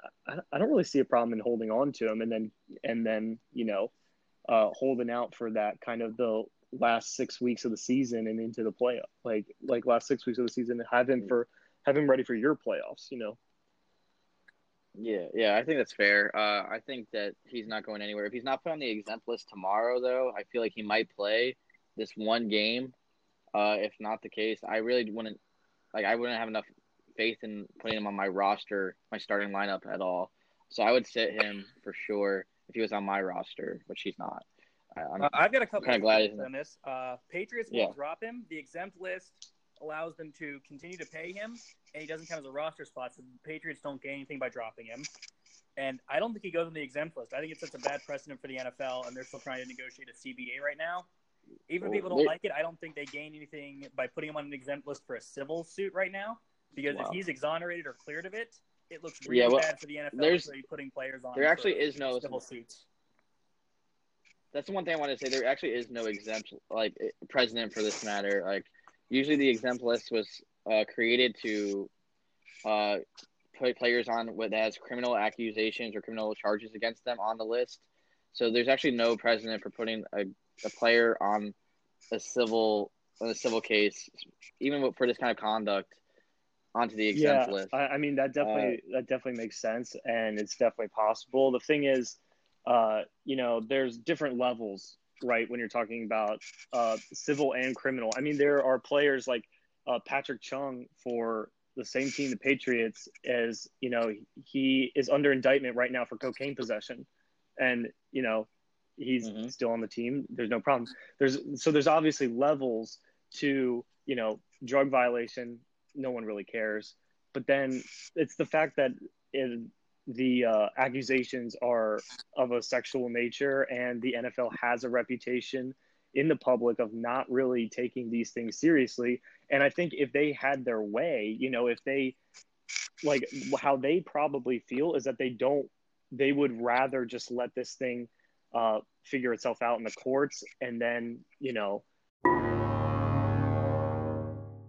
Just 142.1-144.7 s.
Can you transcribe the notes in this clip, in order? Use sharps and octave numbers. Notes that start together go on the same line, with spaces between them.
G#1 D#2 C#3 C#4 F4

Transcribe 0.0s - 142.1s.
I, I don't really see a problem in holding on to him and then, and then, you know, uh, holding out for that kind of the last six weeks of the season and into the playoff, like, like last six weeks of the season, have him for, have him ready for your playoffs, you know? Yeah, yeah, I think that's fair. Uh, I think that he's not going anywhere. If he's not put on the exempt list tomorrow, though, I feel like he might play this one game. Uh, if not the case, I really wouldn't like. I wouldn't have enough faith in putting him on my roster, my starting lineup at all. So I would sit him for sure if he was on my roster, which he's not. I, I'm Uh, I've got a couple of glad on this. Uh, Patriots will Yeah. drop him. The exempt list allows them to continue to pay him, and he doesn't count as a roster spot, so the Patriots don't gain anything by dropping him. And I don't think he goes on the exempt list. I think it sets a bad precedent for the NFL, and they're still trying to negotiate a CBA right now. Even if people don't like it, I don't think they gain anything by putting him on an exempt list for a civil suit right now. Because Wow. if he's exonerated or cleared of it, it looks really Yeah, well, bad for the NFL there's- to putting players on. there actually is no civil suits. that's the one thing I want to say. There actually is no exempt like eh, president for this matter. Like usually the exempt list was uh, created to uh, put players on with as criminal accusations or criminal charges against them on the list. So there's actually no precedent for putting a, a player on a civil on a civil case, even for this kind of conduct, onto the exempt yeah, list. I, I mean that definitely that definitely makes sense, and it's definitely possible. The thing is, uh, you know, there's different levels, right? When you're talking about uh, civil and criminal. I mean, there are players like uh, Patrick Chung for the same team, the Patriots, as you know, he is under indictment right now for cocaine possession, and you know, he's Mhm. still on the team. There's no problem. There's so there's obviously levels to you know drug violation. No one really cares, but then it's the fact that it, the uh, accusations are of a sexual nature, and the NFL has a reputation in the public of not really taking these things seriously. And I think if they had their way, you know, if they like how they probably feel is that they don't, they would rather just let this thing uh, figure itself out in the courts and then, you know,